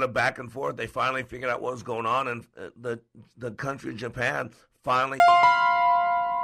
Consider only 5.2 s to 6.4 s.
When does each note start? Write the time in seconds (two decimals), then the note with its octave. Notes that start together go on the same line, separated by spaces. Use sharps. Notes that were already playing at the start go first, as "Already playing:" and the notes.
Already playing: F5
5.28 C6
5.43 B5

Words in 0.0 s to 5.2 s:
of back and forth, they finally figured out what was going on, and uh, the the country Japan finally